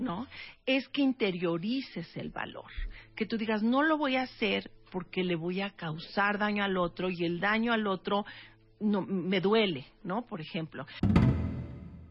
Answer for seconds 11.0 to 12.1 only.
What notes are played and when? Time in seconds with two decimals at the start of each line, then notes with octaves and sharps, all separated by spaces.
11.03 G#2
11.09 F2
11.16 C#3
11.22 C3
11.28 E2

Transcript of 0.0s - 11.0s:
¿no? Es que interiorices el valor. Que tú digas, no lo voy a hacer porque le voy a causar daño al otro y el daño al otro no me duele, ¿no? Por ejemplo.